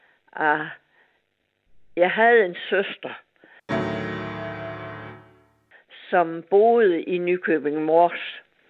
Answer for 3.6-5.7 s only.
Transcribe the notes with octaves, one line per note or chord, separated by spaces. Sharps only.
D2 A2 D#3 F#3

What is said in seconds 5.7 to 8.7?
som boede i Nykøbing Mors,